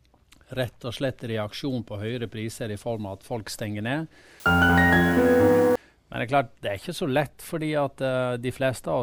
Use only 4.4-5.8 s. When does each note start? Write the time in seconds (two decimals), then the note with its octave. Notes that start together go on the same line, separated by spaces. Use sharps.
4.46 F2 F6
4.62 F#6
4.69 F2
4.78 A#6
4.92 F3 G#6
5.17 B3
5.39 G#2